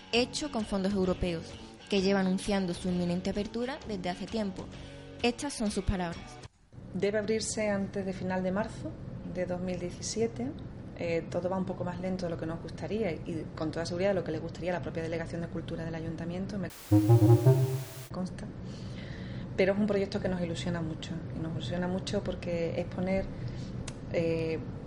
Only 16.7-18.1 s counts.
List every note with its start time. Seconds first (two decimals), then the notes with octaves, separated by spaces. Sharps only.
16.92 G#2
17.09 A#2
17.21 G#2
17.27 A#2
17.46 C3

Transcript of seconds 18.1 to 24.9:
consta. Pero es un proyecto que nos ilusiona mucho y nos ilusiona mucho porque es poner eh,